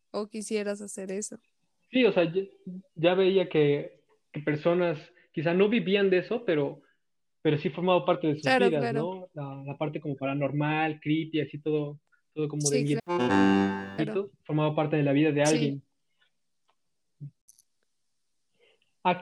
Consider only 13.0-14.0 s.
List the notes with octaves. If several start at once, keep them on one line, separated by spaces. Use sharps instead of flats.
F3
B2
G2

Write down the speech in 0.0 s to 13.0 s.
o quisieras hacer eso. Sí, o sea, ya, ya veía que, que personas quizá no vivían de eso, pero, pero sí formaba parte de sus Claro, vidas, claro. ¿no? La, la parte como paranormal, creepy, así todo, todo como de Sí, claro.